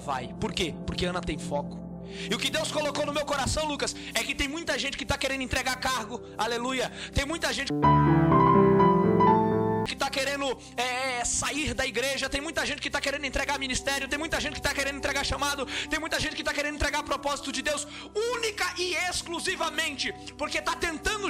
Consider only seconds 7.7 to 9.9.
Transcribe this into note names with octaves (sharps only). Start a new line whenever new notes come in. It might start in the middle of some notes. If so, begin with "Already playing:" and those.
Already playing: D3
D2 B5
E3
C2 C6
B5
C6
G3
F3 B5
A2
B5
A2 A5
A2